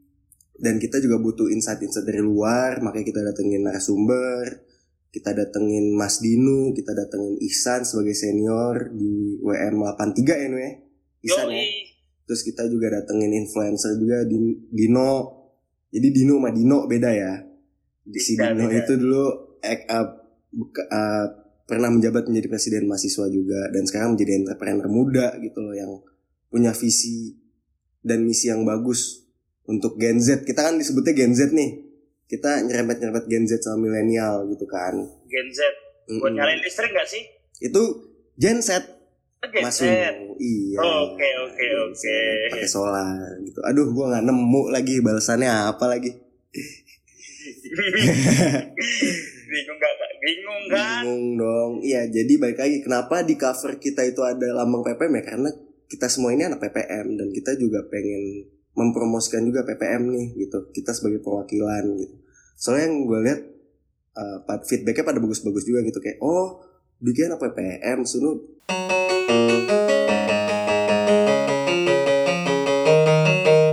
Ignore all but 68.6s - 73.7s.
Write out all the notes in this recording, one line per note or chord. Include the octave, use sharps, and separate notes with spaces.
F#3
F#3
F#4
A#2
F#4
G#3
C#4
G#2
G#2
G#3
G#2
G#2
G#3
C#3
C#3
F3
C#3
C#3
F3
C#3
C#3
D#3
D#3
F#3
D#3